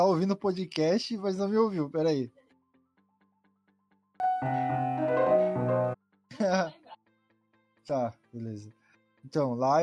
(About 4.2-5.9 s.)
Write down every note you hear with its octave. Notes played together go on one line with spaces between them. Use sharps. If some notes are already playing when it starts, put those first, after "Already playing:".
Already playing: F#5
C3
C3
D#4
B4
C5
F#3 D#5
B2
C5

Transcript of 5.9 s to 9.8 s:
tá, beleza. Então, lá